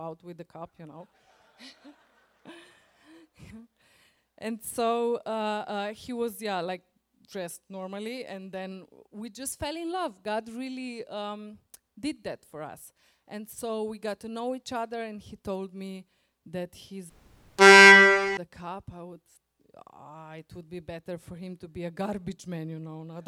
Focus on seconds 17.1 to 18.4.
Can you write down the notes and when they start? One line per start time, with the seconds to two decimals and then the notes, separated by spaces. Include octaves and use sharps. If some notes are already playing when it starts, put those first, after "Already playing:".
17.60 G3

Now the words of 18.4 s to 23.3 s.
a cop. I would, ah, it would be better for him to be a garbage man, you know, not